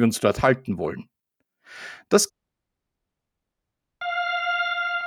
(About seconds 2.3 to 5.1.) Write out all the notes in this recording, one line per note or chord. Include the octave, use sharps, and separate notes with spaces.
F5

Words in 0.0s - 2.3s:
wir uns dort halten wollen. Das